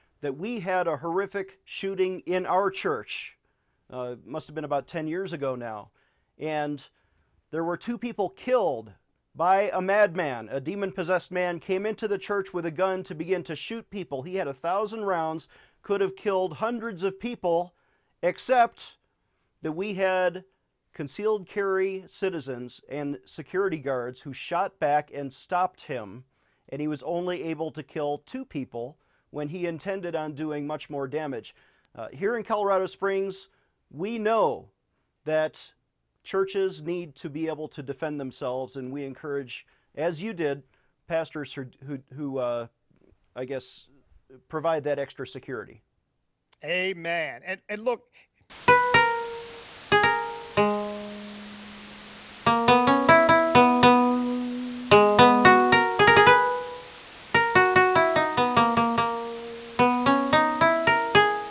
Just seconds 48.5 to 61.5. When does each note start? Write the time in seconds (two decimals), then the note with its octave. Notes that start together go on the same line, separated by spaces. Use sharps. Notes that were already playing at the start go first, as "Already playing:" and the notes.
48.68 B4
48.94 A#4
49.92 G#4
50.03 A#4
50.57 G#3
52.46 A#3
52.68 B3
52.87 C#4
53.09 E4
53.29 E4
53.55 B3
53.83 B3
54.91 G#3
55.19 B3
55.45 F#4
55.72 A#4
55.99 G#4
56.07 A#4
56.16 G#4
56.27 B4
57.34 A#4
57.55 F#4
57.76 F#4
57.95 E4
58.16 D#4
58.37 B3
58.57 A#3
58.77 A#3
58.98 A#3
59.79 B3
60.06 C#4
60.33 D#4
60.61 E4
60.87 A#4
61.15 G#4